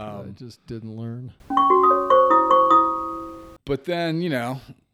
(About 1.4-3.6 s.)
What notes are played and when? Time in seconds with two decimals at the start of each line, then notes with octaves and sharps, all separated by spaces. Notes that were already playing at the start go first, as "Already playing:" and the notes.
1.50 C#4
1.57 C#6
1.70 F#4
1.83 D#6
1.91 C#5
2.10 C5 C#6
2.30 E4 D#6
2.50 C5 C#6
2.71 E4 D#6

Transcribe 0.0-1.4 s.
um, just didn't learn.